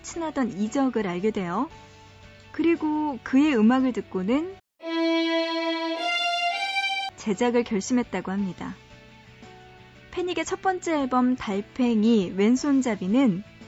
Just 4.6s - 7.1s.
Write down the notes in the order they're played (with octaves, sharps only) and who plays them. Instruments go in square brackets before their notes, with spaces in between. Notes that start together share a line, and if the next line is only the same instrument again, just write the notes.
[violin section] E4
F5
G5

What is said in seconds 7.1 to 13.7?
제작을 결심했다고 합니다. 패닉의 첫 번째 앨범 달팽이 왼손잡이는